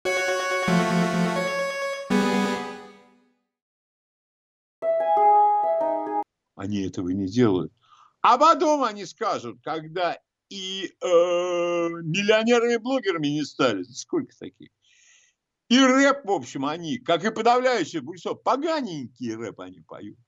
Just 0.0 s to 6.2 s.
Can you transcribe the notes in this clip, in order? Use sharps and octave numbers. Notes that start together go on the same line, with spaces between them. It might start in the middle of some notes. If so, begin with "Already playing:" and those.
F#4 C#5 F#5
F3 A3 F#4
C#5
G3 B3 G#4
E5
G#5
G#4
E5
D#4
G#4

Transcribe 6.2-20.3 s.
они этого не делают. А потом они скажут, когда и э, миллионерами и блогерами не стали, сколько таких, и рэп, в общем, они, как и подавляющее большинство, поганенький рэп они поют.